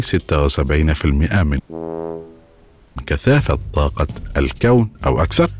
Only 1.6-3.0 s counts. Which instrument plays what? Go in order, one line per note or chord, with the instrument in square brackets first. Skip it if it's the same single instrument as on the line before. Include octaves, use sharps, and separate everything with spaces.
[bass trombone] E2